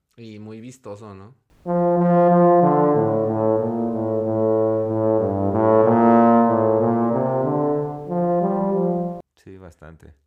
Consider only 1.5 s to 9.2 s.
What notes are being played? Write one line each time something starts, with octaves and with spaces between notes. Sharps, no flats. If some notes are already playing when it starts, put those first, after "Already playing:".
F3
F3
F3
D3
A2
A2
A#2
A2
A2
A2
G2
A2
A#2
A2
A#2
C3
D3
F3
G3
F3